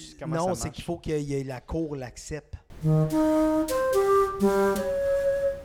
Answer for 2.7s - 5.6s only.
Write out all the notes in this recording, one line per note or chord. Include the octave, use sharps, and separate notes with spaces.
D#3
D#4
C5
G4
G3
C#5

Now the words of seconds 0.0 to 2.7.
Comment non, c'est qu'il faut que la Cour l'accepte.